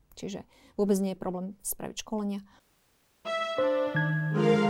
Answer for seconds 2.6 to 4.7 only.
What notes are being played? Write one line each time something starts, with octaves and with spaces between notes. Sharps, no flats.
E5
D4 C5
D#3 G#6
D3 F3 G#3 A#4 F5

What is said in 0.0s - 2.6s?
Čiže vôbec nie je problém spraviť školenia.